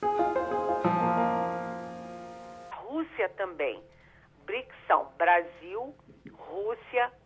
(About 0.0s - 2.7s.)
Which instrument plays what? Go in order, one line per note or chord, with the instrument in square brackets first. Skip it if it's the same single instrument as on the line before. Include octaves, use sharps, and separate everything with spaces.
[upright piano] G#4
F4
C5
G#4
F4
F3
A#3
A#3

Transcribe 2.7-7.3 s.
Rússia também. BRICS são Brasil, Rússia,